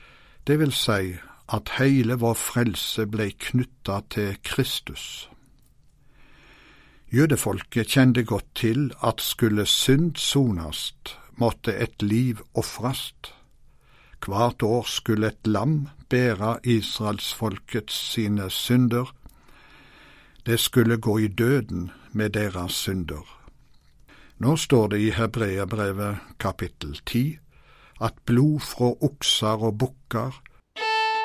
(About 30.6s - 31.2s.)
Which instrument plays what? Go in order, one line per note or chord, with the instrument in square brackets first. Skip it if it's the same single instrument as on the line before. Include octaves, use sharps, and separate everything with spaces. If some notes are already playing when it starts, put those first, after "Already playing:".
[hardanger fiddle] A4